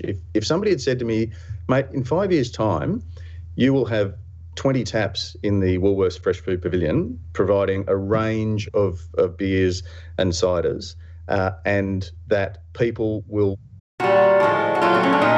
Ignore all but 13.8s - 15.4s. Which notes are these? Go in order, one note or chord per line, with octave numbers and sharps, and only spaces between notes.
A#2 G3 F#4
A2 F3 G#3
F#4
A#2 F#3 A3 F4
C4
C#4
D4
A#2 D#4